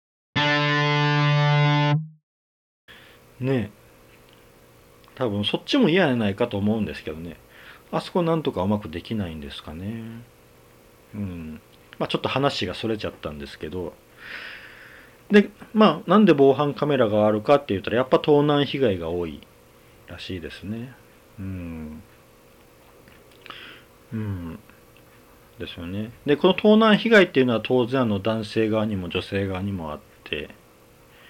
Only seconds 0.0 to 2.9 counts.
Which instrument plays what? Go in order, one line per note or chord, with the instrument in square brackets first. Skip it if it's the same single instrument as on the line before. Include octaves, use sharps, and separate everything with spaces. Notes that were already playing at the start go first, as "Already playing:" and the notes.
[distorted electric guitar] D3 D4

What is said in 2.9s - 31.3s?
ね多分そっちも嫌やないかと思うんですけどね。あそこなんとかうまくできないんですかね。うん。まあちょっと話がそれちゃったんですけど。でまあなんで防犯カメラがあるかって言ったらやっぱ盗難被害が多いらしいですね。うん。うん。ですよね。でこの盗難被害っていうのは当然あの男性側にも女性側にもあって。